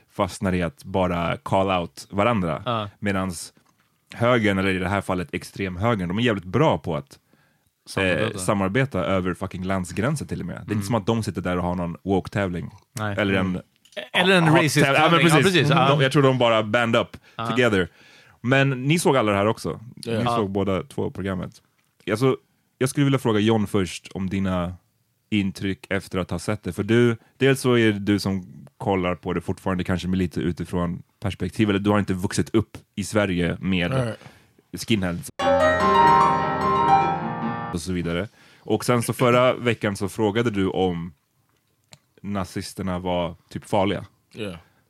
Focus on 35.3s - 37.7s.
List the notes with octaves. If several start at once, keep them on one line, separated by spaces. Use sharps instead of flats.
F2 C#5
F2 D#5
G3 C6
A#5
D#3
C6
F2 C#6
F2
G3 C6
A#5
D#3
G5
F3 G#5
A#2
A#2